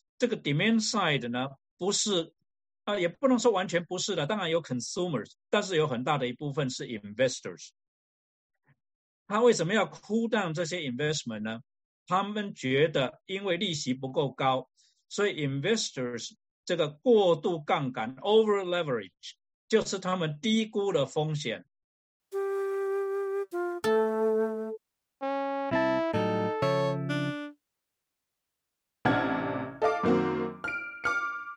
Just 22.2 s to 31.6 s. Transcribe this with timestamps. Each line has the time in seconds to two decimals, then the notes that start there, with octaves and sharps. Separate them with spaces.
22.33 G4
23.52 F4
23.84 A3 A4
25.22 C#4
25.71 C2 C4 E4 A5
26.14 A2 F#3 G3 D#4 A4
26.62 C#3 F3 C#5 E5
27.09 D4
29.05 A1 C3 D4 F#5 F6 G#6
29.82 A4 D#5 F5 D6
30.03 F#2 D#3 A#3 C4 F#4
30.64 F6 D7
31.04 D6 F6 C#7